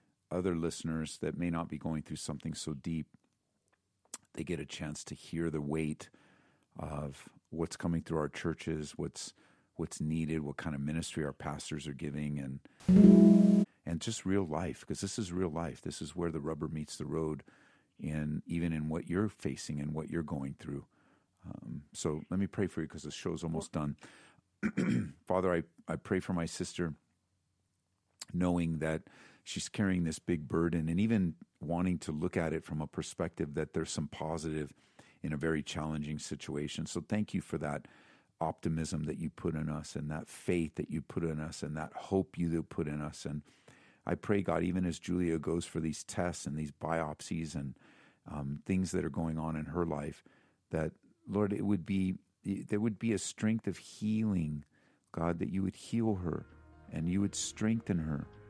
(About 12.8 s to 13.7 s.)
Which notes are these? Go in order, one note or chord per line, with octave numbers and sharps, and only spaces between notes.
F#3
G#3
E4